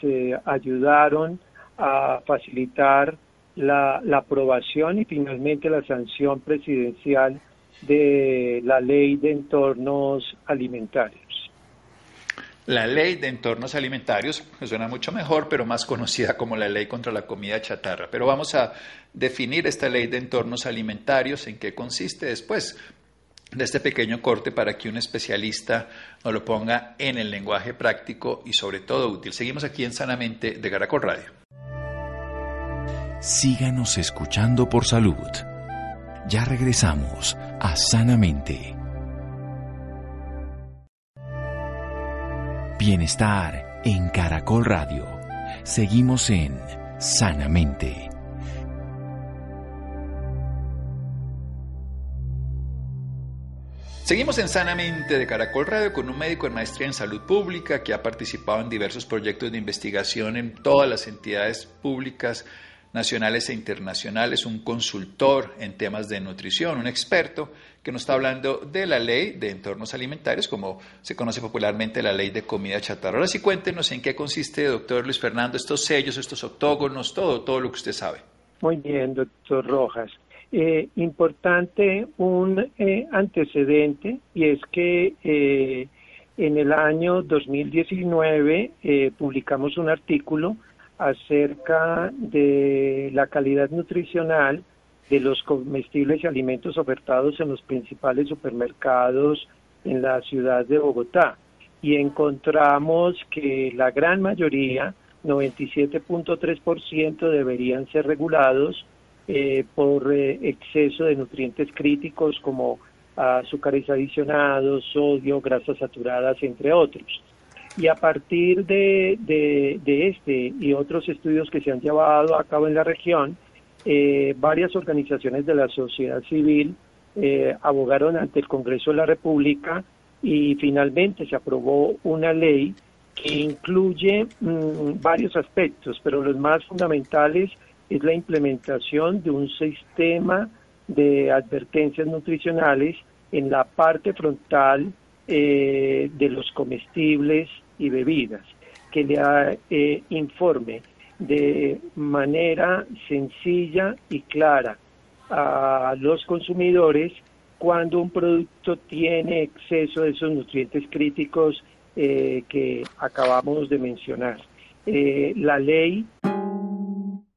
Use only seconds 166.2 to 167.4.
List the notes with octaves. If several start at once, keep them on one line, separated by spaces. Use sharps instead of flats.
G3 G#3 F4 G4 G#5